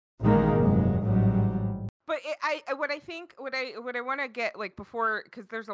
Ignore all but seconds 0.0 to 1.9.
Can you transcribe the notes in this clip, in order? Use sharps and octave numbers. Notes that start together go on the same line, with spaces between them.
A1 A#2 D#3 G#3 A#3
F1 G2 F#3 G#3
A1 G#2 F#3 G3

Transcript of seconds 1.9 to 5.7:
But it, I I- what I think what I what I want to get like before because there's a